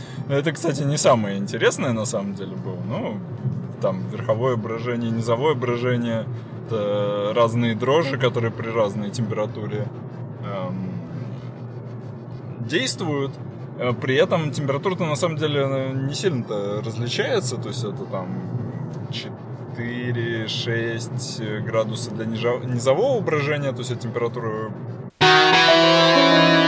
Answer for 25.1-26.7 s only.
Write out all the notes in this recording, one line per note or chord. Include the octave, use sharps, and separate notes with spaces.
D#3 F#4 F#5
E3 F#4 F#5
E4 E5
C5
C5
C#4 C#5
D#4 D#5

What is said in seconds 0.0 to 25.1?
Это, кстати, не самое интересное на самом деле было. Ну, там верховое брожение, низовое брожение это разные дрожжи, которые при разной температуре эм, действуют. Э, при этом температура-то на самом деле не сильно-то различается, то есть это там 4-6 градусов для низового брожения, то есть это температура